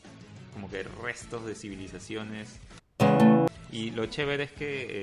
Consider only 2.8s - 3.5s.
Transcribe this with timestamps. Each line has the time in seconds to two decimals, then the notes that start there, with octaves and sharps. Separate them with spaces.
3.00 E2 C#3 E3 G#3
3.20 A3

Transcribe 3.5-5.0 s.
Y lo chévere es que